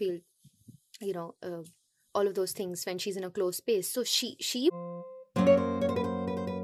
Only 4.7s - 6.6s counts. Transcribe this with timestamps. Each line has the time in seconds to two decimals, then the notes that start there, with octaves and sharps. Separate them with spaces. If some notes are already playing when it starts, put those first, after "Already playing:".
Already playing: F3 C5
5.36 F#2 C#3 F#3 A#3 C5
5.47 C#5
5.57 C5
5.81 C#5
5.89 C5
5.96 B4
6.04 C5
6.27 B4
6.37 C5
6.47 B4